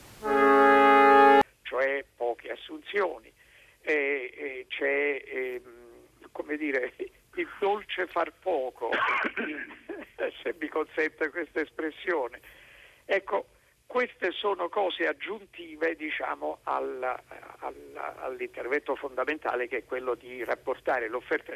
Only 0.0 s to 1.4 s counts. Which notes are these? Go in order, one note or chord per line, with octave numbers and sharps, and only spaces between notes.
A3 C#4 G#4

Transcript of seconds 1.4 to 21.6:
cioè poche assunzioni, c'è ehm, dire, il dolce far poco, se mi consente questa espressione. Ecco, queste sono cose aggiuntive diciamo, al, al, all'intervento fondamentale che è quello di rapportare l'offerta